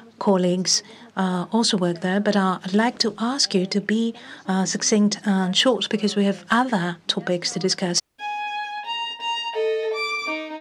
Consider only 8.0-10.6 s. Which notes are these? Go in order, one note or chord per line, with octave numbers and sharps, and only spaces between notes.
G#5
A#5
A#5
A4 D#5
D6
D#4